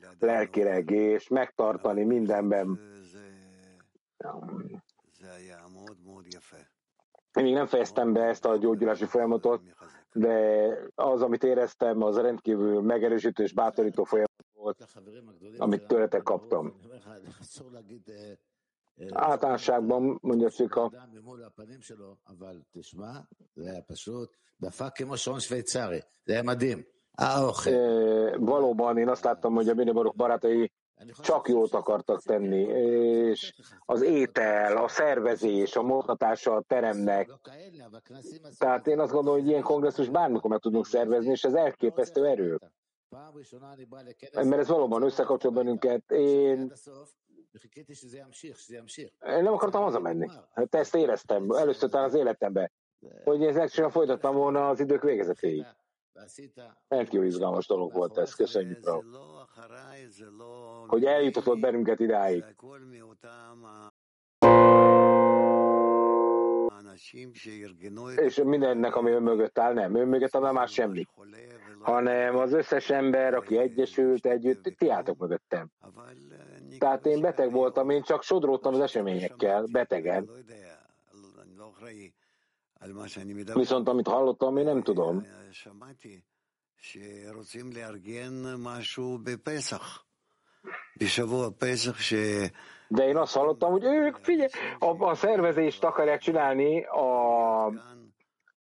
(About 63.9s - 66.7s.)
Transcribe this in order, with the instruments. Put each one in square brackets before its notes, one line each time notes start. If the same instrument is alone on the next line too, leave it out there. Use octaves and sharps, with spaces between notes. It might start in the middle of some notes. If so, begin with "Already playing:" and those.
[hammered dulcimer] A#2 B4 C5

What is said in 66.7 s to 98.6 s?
És mindennek, ami ön mögött áll, nem. Ön mögött áll már semmi. Hanem az összes ember, aki egyesült együtt, ti álltok mögöttem. Tehát én beteg voltam, én csak sodródtam az eseményekkel, betegen. Viszont amit hallottam, én nem tudom. De én azt hallottam, hogy ők, figyelj, a, a szervezést akarják csinálni, a,